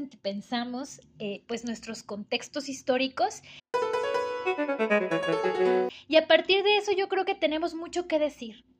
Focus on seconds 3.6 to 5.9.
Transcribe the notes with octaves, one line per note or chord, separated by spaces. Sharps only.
B4
A4
B4
C#5
B4
F#4
D4
C#4
A3
G#3
F#3
E3 C#5
E3 C#5
A4
F#3 G#4
F#3 F#4
B3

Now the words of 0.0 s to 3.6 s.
pensamos eh, pues nuestros contextos históricos